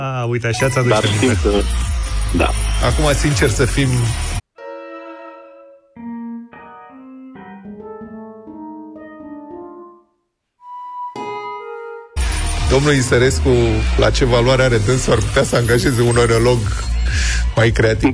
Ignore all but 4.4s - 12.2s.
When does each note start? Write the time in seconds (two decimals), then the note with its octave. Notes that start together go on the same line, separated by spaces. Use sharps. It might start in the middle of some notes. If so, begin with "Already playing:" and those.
4.58 E4 A#4 C#5 E6
5.96 A#3
6.53 A#4 D5 D#5 F#5 G#5
6.90 C4
7.35 G3 F#4 A#4 B4 G5
7.65 G#3
7.80 A4
8.01 A3
8.47 D#4
8.96 D#5
9.20 D4
9.51 F4
10.60 B5
11.16 G#4
11.59 A#4